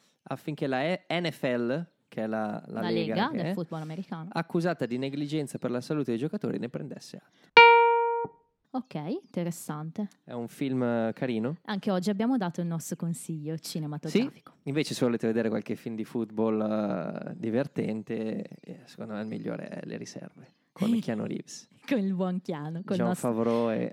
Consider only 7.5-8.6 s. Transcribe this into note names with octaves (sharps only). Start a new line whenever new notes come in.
A#4